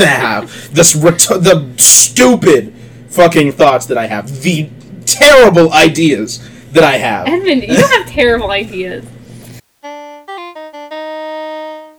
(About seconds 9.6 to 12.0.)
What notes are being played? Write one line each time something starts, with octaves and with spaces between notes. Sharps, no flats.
D4
G4
F4
D#4
D4
D#4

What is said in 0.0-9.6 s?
have. This ret- the stupid fucking thoughts that I have. The terrible ideas that I have. Edmund, you don't have terrible ideas.